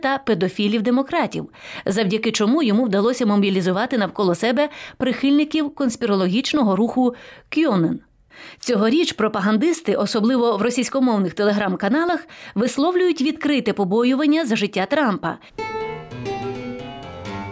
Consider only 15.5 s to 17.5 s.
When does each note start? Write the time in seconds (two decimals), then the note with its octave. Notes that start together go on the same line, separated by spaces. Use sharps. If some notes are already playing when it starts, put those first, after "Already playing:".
15.58 A4
15.80 D#2
16.11 B2
16.25 G4
16.42 B2
16.55 B3
16.79 C#3
17.03 F2
17.25 G2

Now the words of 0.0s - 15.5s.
та педофілів демократів, завдяки чому йому вдалося мобілізувати навколо себе прихильників конспірологічного руху Кьонен. Цьогоріч пропагандисти, особливо в російськомовних телеграм-каналах, висловлюють відкрите побоювання за життя Трампа,